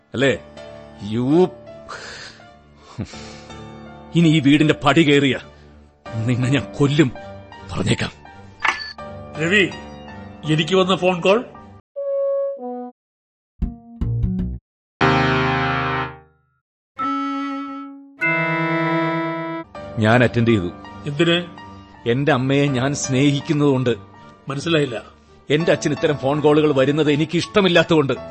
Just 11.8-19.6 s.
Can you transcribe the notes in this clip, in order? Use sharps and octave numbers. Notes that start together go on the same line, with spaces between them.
C#5
B3
A#3
A#1
F#3
B1
D#2 C3
C#4 E6
D#3 E3 E4 F#6 C7 E7